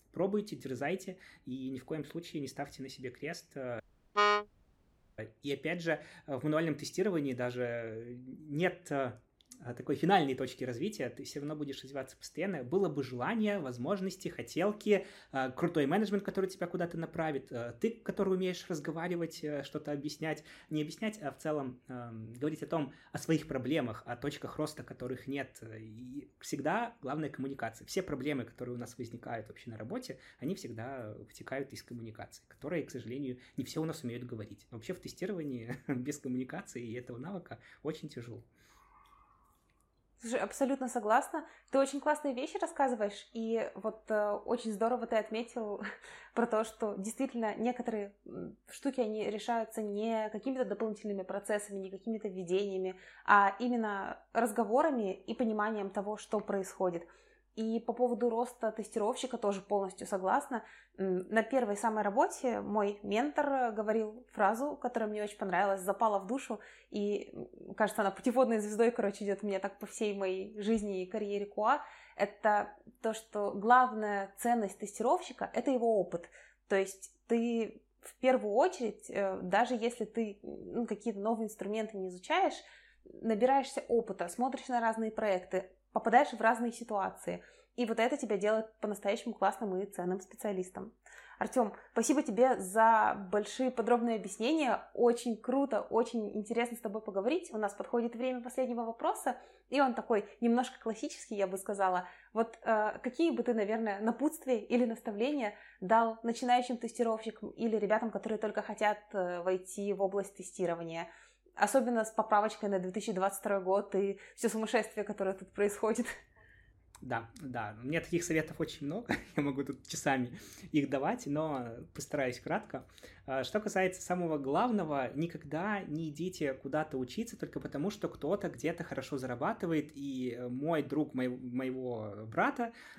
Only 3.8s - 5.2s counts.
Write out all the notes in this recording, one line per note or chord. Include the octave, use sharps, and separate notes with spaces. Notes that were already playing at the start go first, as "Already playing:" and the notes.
G#3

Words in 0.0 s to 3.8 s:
Пробуйте, дерзайте и ни в коем случае не ставьте на себе крест.